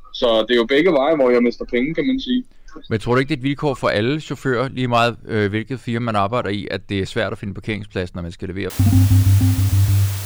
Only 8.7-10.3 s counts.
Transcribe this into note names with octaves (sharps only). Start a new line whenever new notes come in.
G2 C4
A#3
G2 C4
G2 C4
G2
G2 C4
G2
G2
G2